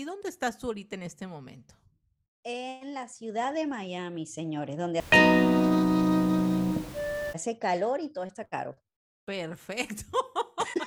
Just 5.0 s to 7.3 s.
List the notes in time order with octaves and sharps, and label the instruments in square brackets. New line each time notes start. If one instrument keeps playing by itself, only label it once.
[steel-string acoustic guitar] C3 F#3 B3 [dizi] D#4 [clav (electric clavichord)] D#5 A#5
[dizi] D5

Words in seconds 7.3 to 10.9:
hace calor y todo está caro. Perfecto.